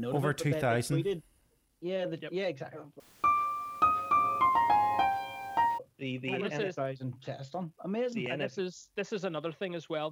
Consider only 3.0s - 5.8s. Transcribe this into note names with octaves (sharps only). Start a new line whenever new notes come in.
D6
D#6
D6
C6
A#5
G#5
G5
A#5